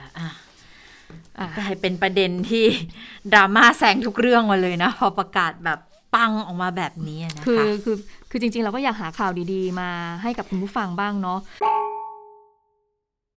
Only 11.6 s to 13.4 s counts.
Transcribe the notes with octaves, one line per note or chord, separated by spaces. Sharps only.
G#4 G#5 A5 C#6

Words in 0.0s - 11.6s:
อะกลายเป็นประเด็นที่ดราม่าแซงทุกเรื่องมาเลยนะ พอประกาศแบบปังออกมาแบบนี้นะคะคือคือคือจริง ๆ เราก็อยากหาข่าวดีๆ มาให้กับคุณผู้ฟังบ้างเนาะ